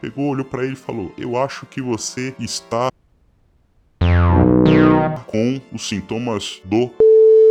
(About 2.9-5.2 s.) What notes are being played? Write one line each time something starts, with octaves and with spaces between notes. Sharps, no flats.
F2
B1
D#3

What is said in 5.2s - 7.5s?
com os sintomas do